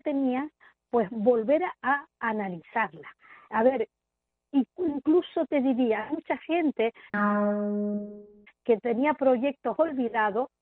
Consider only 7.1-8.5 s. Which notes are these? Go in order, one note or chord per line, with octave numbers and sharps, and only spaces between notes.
G#3